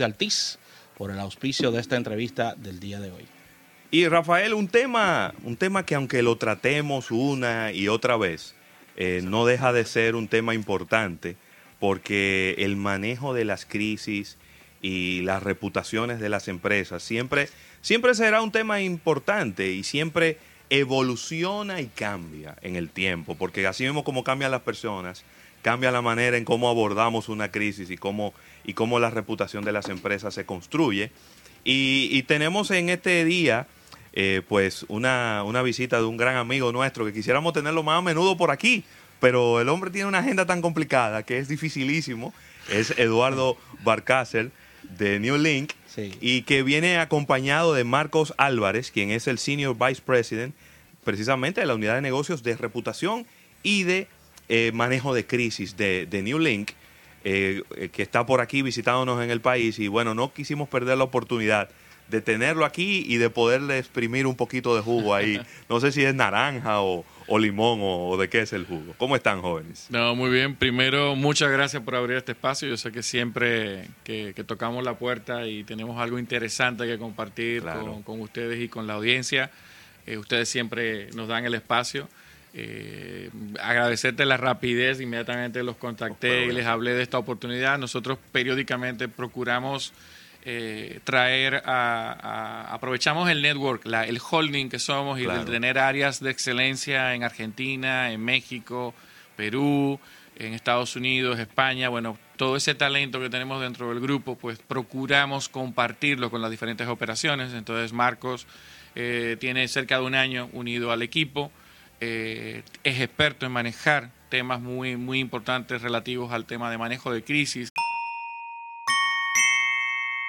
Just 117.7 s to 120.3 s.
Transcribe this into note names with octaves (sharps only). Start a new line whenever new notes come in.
A#5 D#7
C#6 A#6 C#7 G7
C7 C#7 E7 G7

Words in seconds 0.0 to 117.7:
de Altiz por el auspicio de esta entrevista del día de hoy. Y Rafael, un tema, un tema que aunque lo tratemos una y otra vez, eh, no deja de ser un tema importante porque el manejo de las crisis y las reputaciones de las empresas siempre, siempre será un tema importante y siempre evoluciona y cambia en el tiempo, porque así mismo como cambian las personas, cambia la manera en cómo abordamos una crisis y cómo, y cómo la reputación de las empresas se construye. Y, tenemos en este día, eh, pues, una, una visita de un gran amigo nuestro que quisiéramos tenerlo más a menudo por aquí, pero el hombre tiene una agenda tan complicada que es dificilísimo. Es Eduardo Barcácer de New Link y que viene acompañado de Marcos Álvarez, quien es el Senior Vice President precisamente de la unidad de negocios de reputación y de eh, manejo de crisis de, New Link, eh, que está por aquí visitándonos en el país y bueno, no quisimos perder la oportunidad de tenerlo aquí y de poderle exprimir un poquito de jugo ahí. No sé si es naranja o, o limón o, de qué es el jugo. ¿Cómo están, jóvenes? No, muy bien. Primero, muchas gracias por abrir este espacio. Yo sé que siempre que, tocamos la puerta y tenemos algo interesante que compartir con, ustedes y con la audiencia, eh, ustedes siempre nos dan el espacio. Eh, agradecerte la rapidez, inmediatamente los contacté y les hablé de esta oportunidad. Nosotros periódicamente procuramos eh, traer a, aprovechamos el network, la, el holding que somos y de tener áreas de excelencia en Argentina, en México, Perú, en Estados Unidos, España, bueno, todo ese talento que tenemos dentro del grupo, pues procuramos compartirlo con las diferentes operaciones. Entonces Marcos eh, tiene cerca de un año unido al equipo, eh, es experto en manejar temas muy, muy importantes relativos al tema de manejo de crisis,